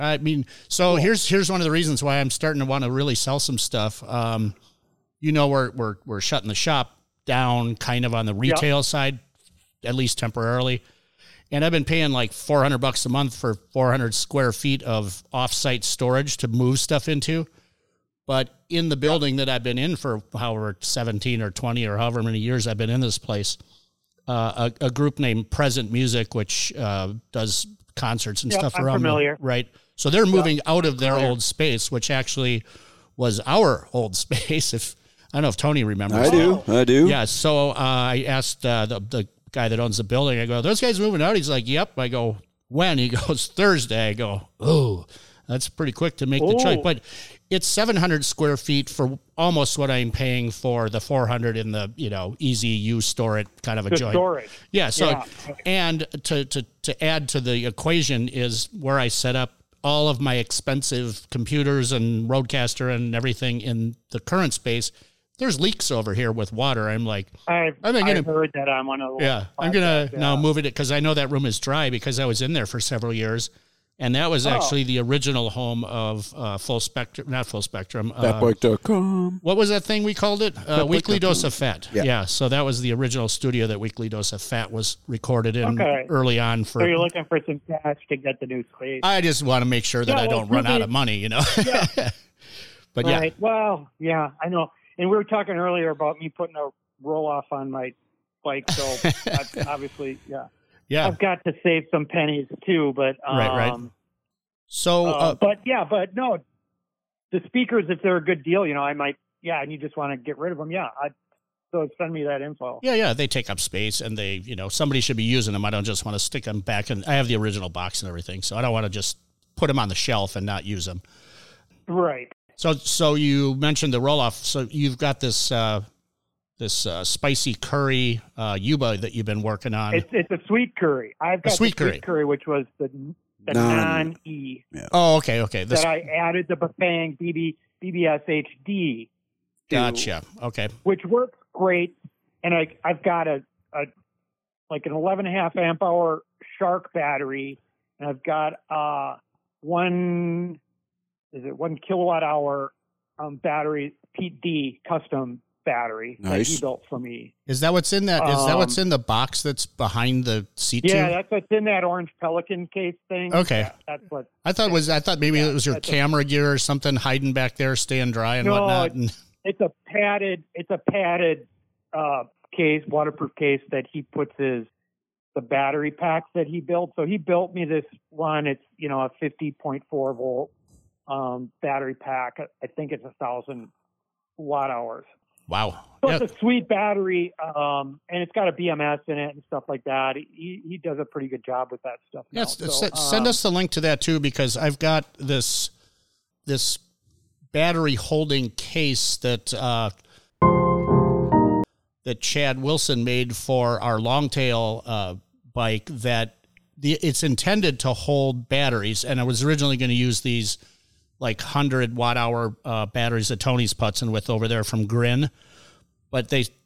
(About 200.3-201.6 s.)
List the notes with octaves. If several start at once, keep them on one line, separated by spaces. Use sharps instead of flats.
C#2 C3 F3 C6
C#2 C3 F3
A#2 G3 A#3 D#4 A#5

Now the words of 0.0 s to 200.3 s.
I mean, so here's here's one of the reasons why I'm starting to want to really sell some stuff. Um, you know, we're we're we're shutting the shop down, kind of on the retail side, at least temporarily. And I've been paying like 400 bucks a month for 400 square feet of offsite storage to move stuff into. But in the building that I've been in for however 17 or 20 or however many years I've been in this place, uh, a, a group named Present Music, which uh, does concerts and Yep, stuff I'm around, the- familiar. right? So they're moving out of their familiar. old space, which actually was our old space. If I don't know if Tony remembers. I do. I do. Yeah. So uh, I asked uh, the the guy that owns the building. I go, "Those guys moving out?" He's like, "Yep." I go, "When?" He goes, "Thursday." I go, "Oh." That's pretty quick to make the choice. But it's 700 square feet for almost what I'm paying for the 400 in the, you know, easy use store it kind of a The joint. storage. Yeah. So, Yeah. and to, to, to add to the equation is where I set up all of my expensive computers and RodeCaster and everything in the current space. There's leaks over here with water. I'm like, I've, I'm I've gonna- heard that on one of the yeah, I'm gonna podcasts, now move it because I know that room is dry because I was in there for several years, and that was Oh. actually the original home of uh, Full Spectrum, not Full Spectrum. Uh, Fatbike.com. what was that thing we called it? Uh, Weekly Dose of Fat. Yeah. Yeah. So that was the original studio that Weekly Dose of Fat was recorded in Okay. early on. For So you're looking for some cash to get the new space. I just want to make sure that Yeah, I well, don't run out of money, you know. Yeah. but yeah, Well, yeah, I know. And we were talking earlier about me putting a Rohloff on my bike. So obviously, yeah, yeah. I've got to save some pennies too. But um, Right, right. So uh, uh, but yeah, but no, the speakers, if they're a good deal, you know, I might, yeah, and you just want to get rid of them, yeah. I, so send me that info. Yeah, yeah, they take up space, and they, you know, somebody should be using them. I don't just want to stick them back, and I have the original box and everything, so I don't want to just put them on the shelf and not use them. Right. So, so you mentioned the Rohloff. So you've got this uh, this uh, spicy curry uh, yuba that you've been working on. It's it's a sweet curry. I've got sweet the curry. sweet curry, which was the the Non- non E oh, okay, okay. This, that I added the Bafang BB BBS HD. to, gotcha. Okay, Which works great, and I I've got a a like an 11 and a half amp hour Shark battery, and I've got uh one is it one kilowatt hour um, battery Pete D custom battery that Nice. he built for me. is that what's in that? Is that what's Um, in the box that's behind the seat? Yeah, tube? that's what's in that orange Pelican case thing. Okay. Yeah, that's what. I thought was. I thought maybe Yeah, it was your that's a- camera gear or something hiding back there, staying dry and No, whatnot. And, It's a padded. It's a padded uh, case, waterproof case that he puts his the battery packs that he built. So he built me this one. It's you know a 50.4 volt um, battery pack. I think it's a thousand watt hours. wow. So Yeah, it's a sweet battery, um, and it's got a BMS in it and stuff like that. He he does a pretty good job with that stuff. Yes, So, s- send um, us the link to that too, because I've got this this battery holding case that uh,